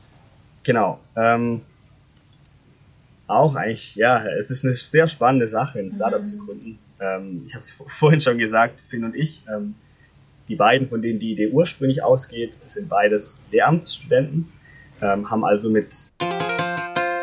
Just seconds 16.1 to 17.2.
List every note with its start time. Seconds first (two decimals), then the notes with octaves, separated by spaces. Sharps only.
16.21 F3 F4
16.31 G4
16.40 F3 G#4
16.49 A#4
16.59 F3 C5
16.77 F3
16.96 F4 C5